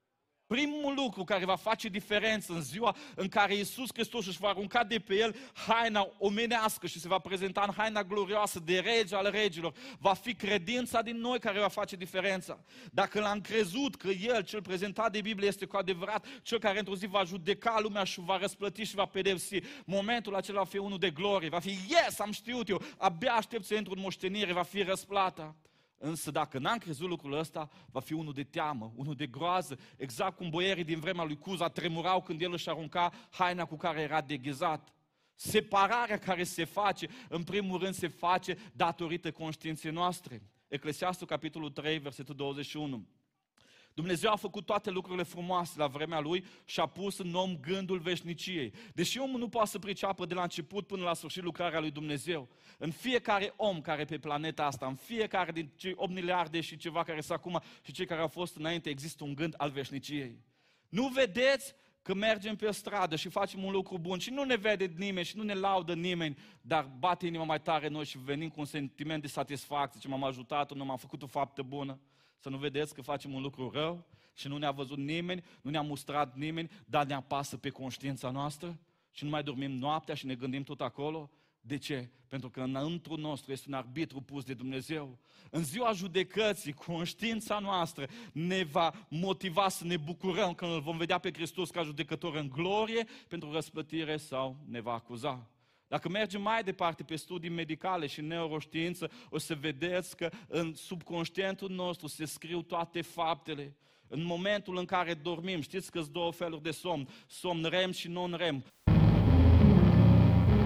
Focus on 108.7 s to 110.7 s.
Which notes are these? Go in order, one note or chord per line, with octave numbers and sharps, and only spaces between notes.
G#1 F2 A2 D#3
A1 E2 C4
C#2 D3 F#3 G#3
D#2 A2 C#3 F3
F2
C#2 A2 F3 G#3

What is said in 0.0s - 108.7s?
Primul lucru care va face diferență în ziua în care Iisus Hristos își va arunca de pe el haina omenească și se va prezenta în haina glorioasă de rege al regilor, va fi credința din noi care va face diferența. Dacă l-am crezut că El, cel prezentat de Biblie, este cu adevărat cel care într-o zi va judeca lumea și va răsplăti și va pedepsi, momentul acela va fi unul de glorie, va fi, yes, am știut eu, abia aștept să intru în moștenire, va fi răsplata. Însă dacă n-am crezut lucrul ăsta, va fi unul de teamă, unul de groază, exact cum boierii din vremea lui Cuza tremurau când el își arunca haina cu care era deghizat. Separarea care se face, în primul rând se face datorită conștiinței noastre. Eclesiastul, capitolul 3, versetul 21. Dumnezeu a făcut toate lucrurile frumoase la vremea Lui și a pus în om gândul veșniciei. Deși omul nu poate să priceapă de la început până la sfârșit lucrarea Lui Dumnezeu, în fiecare om care pe planeta asta, în fiecare din cei 8 miliarde și ceva care sunt acum și cei care au fost înainte, există un gând al veșniciei. Nu vedeți că mergem pe stradă și facem un lucru bun și nu ne vede nimeni și nu ne laudă nimeni, dar bate inima mai tare noi și venim cu un sentiment de satisfacție, ce m-am ajutat, nu m-am făcut o faptă bună. Să nu vedeți că facem un lucru rău și nu ne-a văzut nimeni, nu ne-a mustrat nimeni, dar ne apasă pe conștiința noastră și nu mai dormim noaptea și ne gândim tot acolo. De ce? Pentru că înăuntru nostru este un arbitru pus de Dumnezeu. În ziua judecății, conștiința noastră ne va motiva să ne bucurăm când îl vom vedea pe Hristos ca judecător în glorie pentru răsplătire sau ne va acuza. Dacă mergem mai departe pe studii medicale și neuroștiință, o să vedeți că în subconștientul nostru se scriu toate faptele. În momentul în care dormim, știți că sunt două feluri de somn, somn REM și non-REM.